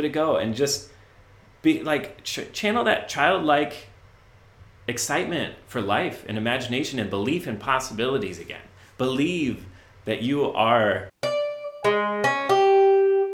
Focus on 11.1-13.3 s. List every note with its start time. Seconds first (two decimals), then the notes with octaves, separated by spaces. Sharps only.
11.23 D5
11.84 G#3
12.24 C#4
12.49 G4